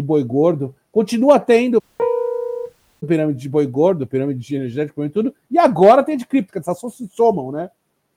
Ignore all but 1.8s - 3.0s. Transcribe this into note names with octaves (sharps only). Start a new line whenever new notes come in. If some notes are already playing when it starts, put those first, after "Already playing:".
A#4 B4